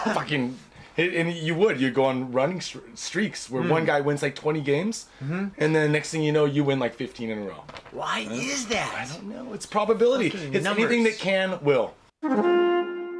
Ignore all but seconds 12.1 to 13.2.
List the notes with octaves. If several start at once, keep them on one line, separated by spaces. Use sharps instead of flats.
D#4
C4
G#3
F4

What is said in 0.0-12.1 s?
fucking. it- And you would you go on running streaks where Hmm. one guy wins like 20 games, Mm-hmm. and then next thing you know, you win like 15 in a row. Why is that? I don't know. It's probability. Fucking it's numbers. anything that can will.